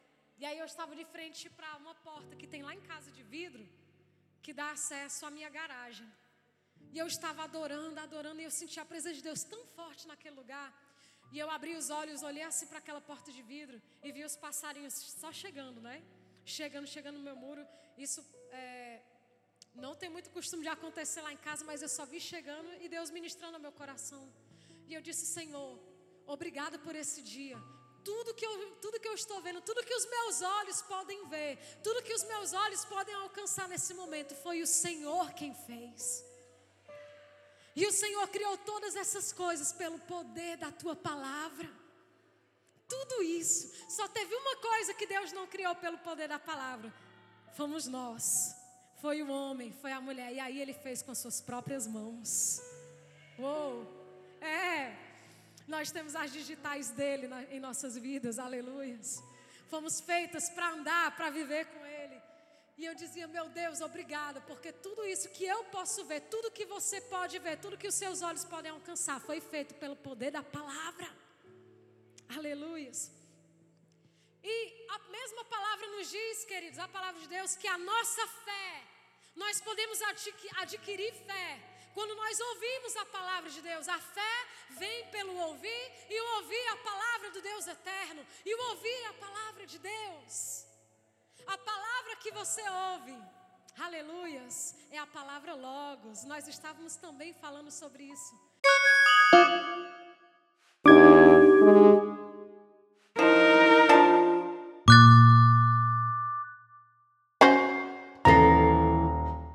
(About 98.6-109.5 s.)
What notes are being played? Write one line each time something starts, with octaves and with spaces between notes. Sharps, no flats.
C#5 F#6 C#7
G#6
D#6 F#7
F4 D6
E2 D4 D#4 G4 D6 G#6
G#3
F3 D#4 E4 A#4
F3 D4 F4 A5
A#2 D6 F#6 A6
C#4 F#4 C5 C7
D#1 E3 A4 A#5 A#6 C7